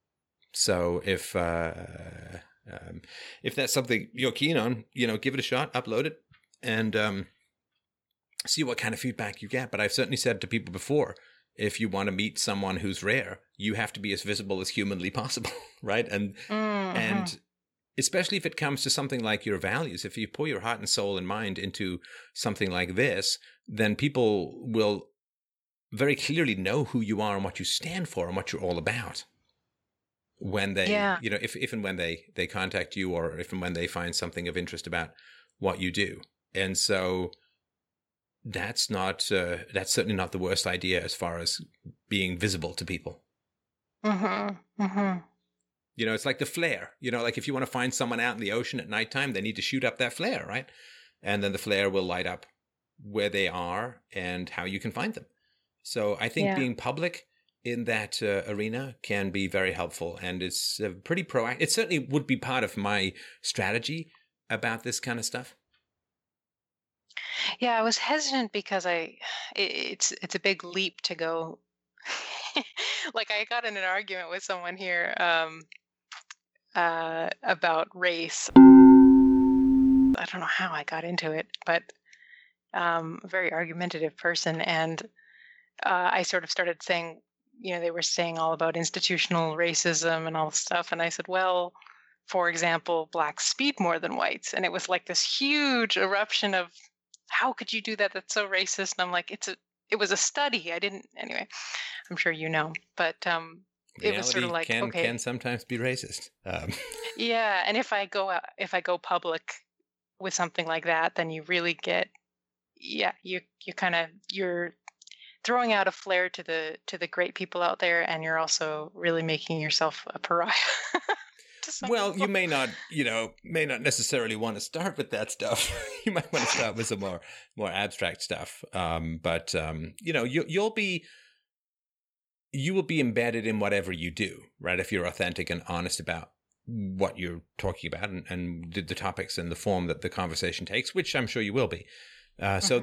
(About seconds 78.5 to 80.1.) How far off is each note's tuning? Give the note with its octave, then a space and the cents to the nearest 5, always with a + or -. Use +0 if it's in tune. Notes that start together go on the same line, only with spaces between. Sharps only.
C4 +25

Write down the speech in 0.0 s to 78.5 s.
so if uh, um, if that's something you're keen on you know give it a shot upload it and um, see what kind of feedback you get. But I've certainly said to people before, if you want to meet someone who's rare, you have to be as visible as humanly possible, right? And Mhm. and especially if it comes to something like your values, if you pour your heart and soul and mind into something like this, then people will very clearly know who you are and what you stand for and what you're all about. When they, Yeah. you know, if, if and when they, they contact you or if and when they find something of interest about what you do. And so that's not, uh, that's certainly not the worst idea as far as being visible to people. Mhm. Mhm. You know, it's like the flare. You know, like if you want to find someone out in the ocean at nighttime, they need to shoot up that flare, right? And then the flare will light up where they are and how you can find them. So I think Yeah. being public in that uh, arena can be very helpful and it's uh, pretty proactive. It certainly would be part of my strategy about this kind of stuff. Yeah, I was hesitant because I it, it's it's a big leap to go. like I got in an argument with someone here um, uh, about race.